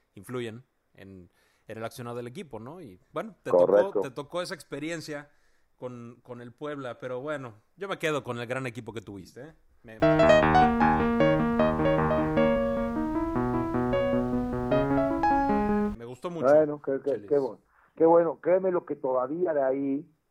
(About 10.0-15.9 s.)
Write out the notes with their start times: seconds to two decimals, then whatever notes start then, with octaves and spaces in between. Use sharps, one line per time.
10.02 D#3 E5
10.19 D#2 E5
10.29 D#5
10.42 D#2
10.55 F#5
10.62 A#3
10.80 D#2 G#5
11.00 A#3
11.20 D#3 C#5
11.40 A#3
11.59 D#2 D#5
11.79 D#3
11.85 C#5
11.98 D#2
12.10 D#5
12.18 D#3
12.37 A#3 C#5
12.56 A#3
12.77 A#3
12.96 D#4
13.15 E4
13.35 B2
13.54 E4
13.74 B2
13.93 B3 C#5
14.13 B2
14.33 B3
14.53 B2
14.71 C#3 D#5
14.90 C#4
14.97 E5
15.10 E4
15.23 G#5
15.31 C#4
15.49 G#3
15.69 G#3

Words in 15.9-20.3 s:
me, gustó mucho. Bueno, qué, qué, bueno. Qué bueno, créeme lo que todavía de ahí